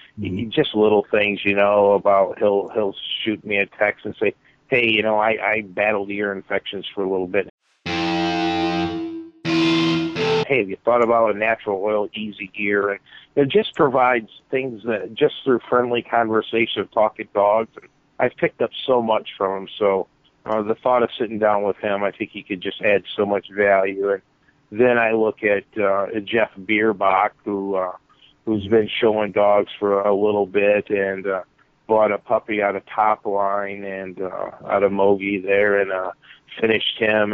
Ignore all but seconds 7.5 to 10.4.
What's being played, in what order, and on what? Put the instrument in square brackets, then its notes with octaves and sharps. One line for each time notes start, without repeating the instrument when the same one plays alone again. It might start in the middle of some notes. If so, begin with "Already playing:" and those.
[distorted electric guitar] F2 [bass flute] E4
[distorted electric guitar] E2 F4 [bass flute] E4
[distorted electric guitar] E2 C3 [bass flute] A4